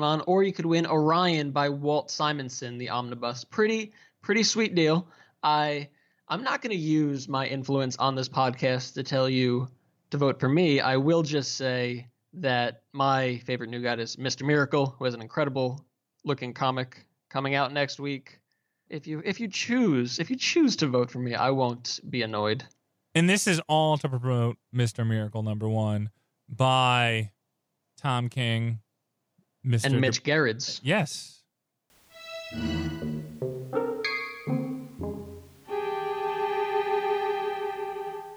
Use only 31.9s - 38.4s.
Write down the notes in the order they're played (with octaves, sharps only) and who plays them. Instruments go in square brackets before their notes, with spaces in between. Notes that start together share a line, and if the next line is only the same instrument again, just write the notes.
[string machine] E5 E6
E2 A2 D#3 A#3 B5 F#6
[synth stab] D#2
C3
C4 D4 A4 A#4
C#6 D#6 G#6 C7 D7
D3 A#3 C4
F2 C#3 G#3
[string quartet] G4 G#4 G5 A5